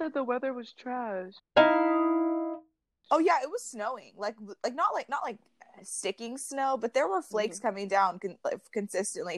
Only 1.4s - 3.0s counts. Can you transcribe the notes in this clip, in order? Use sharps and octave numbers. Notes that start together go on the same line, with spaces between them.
D#4 E4 F5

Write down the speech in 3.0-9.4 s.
Oh yeah, it was snowing. Like like not like not like sticking snow, but there were flakes coming down con- like, consistently